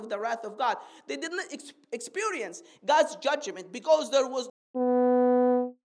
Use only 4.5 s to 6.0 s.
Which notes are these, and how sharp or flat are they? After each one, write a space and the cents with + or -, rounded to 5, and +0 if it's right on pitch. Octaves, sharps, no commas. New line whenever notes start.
B3 +15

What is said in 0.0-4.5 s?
of the wrath of God. They didn't ex- experience God's judgment because there was